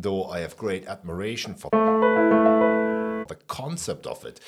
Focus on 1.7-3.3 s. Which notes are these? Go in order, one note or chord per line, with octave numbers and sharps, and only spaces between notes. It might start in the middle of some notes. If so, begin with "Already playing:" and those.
A3
E5
B4
E4
A3
E5
B4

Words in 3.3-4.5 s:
the concept of it.